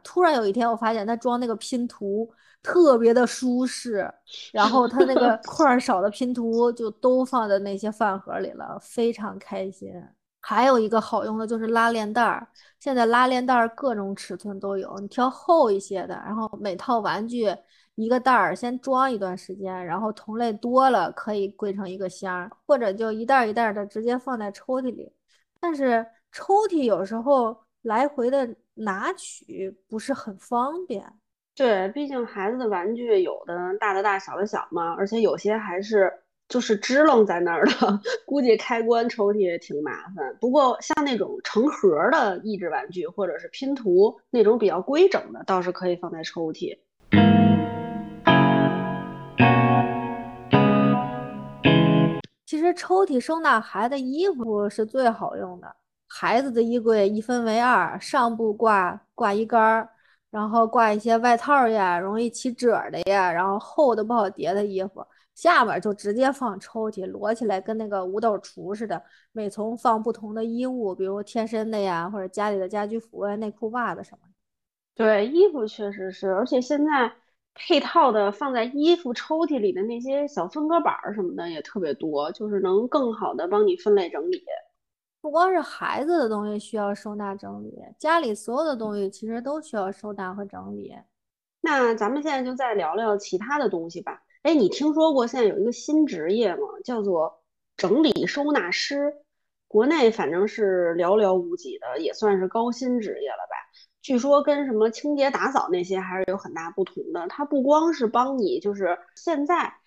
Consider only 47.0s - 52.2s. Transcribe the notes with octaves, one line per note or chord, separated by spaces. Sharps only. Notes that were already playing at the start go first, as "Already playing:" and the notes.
G#2 E3 A#3
C#3 F#3 A#3 E4 G#4
B2 A#3 C#4 F#4
C#3 G#3 B3
C#3 E3 G#3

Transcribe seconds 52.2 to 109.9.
其实抽屉收纳孩子衣服是最好用的。孩子的衣柜一分为二，上部挂挂衣杆，然后挂一些外套呀、容易起褶的呀，然后厚的不好叠的衣服。下面就直接放抽屉，摞起来跟那个五斗橱似的，每层放不同的衣物，比如贴身的呀，或者家里的家居服啊、内裤、袜子什么的。对，衣服确实是，而且现在配套的放在衣服抽屉里的那些小分隔板儿什么的也特别多，就是能更好的帮你分类整理。不光是孩子的东西需要收纳整理，家里所有的东西其实都需要收纳和整理。那咱们现在就再聊聊其他的东西吧。哎，你听说过现在有一个新职业吗？叫做整理收纳师，国内反正是寥寥无几的，也算是高薪职业了吧？据说跟什么清洁打扫那些还是有很大不同的。它不光是帮你就是现在